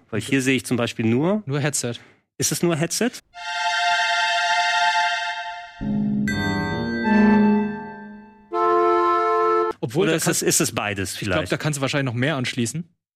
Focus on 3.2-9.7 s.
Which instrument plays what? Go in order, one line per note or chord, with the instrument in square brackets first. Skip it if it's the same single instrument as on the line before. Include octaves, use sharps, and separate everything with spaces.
[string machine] F5 A5 G6 A#6
[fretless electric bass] G#1 G#2 C#3
[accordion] E2 [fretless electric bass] G2 [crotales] G6 B6
[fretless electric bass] A#2
[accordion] D#2 A5 [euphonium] G#3
[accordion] F4 A4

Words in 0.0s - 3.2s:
Weil hier sehe ich zum Beispiel nur, nur Headset. ist es nur Headset?